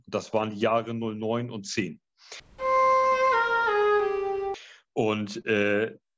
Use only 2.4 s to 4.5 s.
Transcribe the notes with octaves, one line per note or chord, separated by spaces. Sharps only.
C5
A#4
G#4
G4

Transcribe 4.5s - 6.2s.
Und äh,